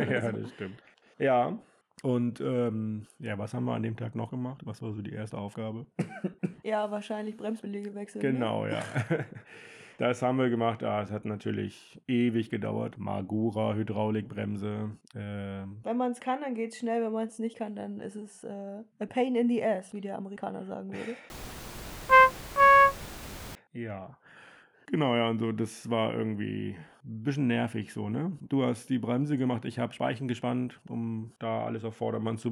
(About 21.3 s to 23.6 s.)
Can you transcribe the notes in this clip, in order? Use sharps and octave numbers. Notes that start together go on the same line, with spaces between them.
C5
C#5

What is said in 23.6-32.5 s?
Ja. Genau, ja, und so, das war irgendwie ein bisschen nervig so, ne? Du hast die Bremse gemacht, ich habe Speichen gespannt, um da alles auf Vordermann zu